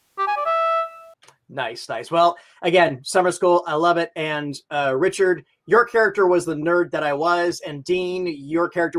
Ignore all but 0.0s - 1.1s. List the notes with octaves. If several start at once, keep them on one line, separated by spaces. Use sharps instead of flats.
G4
G#5
D5
E5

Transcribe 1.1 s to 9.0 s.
Nice, nice. Well, again, summer school, I love it. And uh, Richard, your character was the nerd that I was, and Dean, your character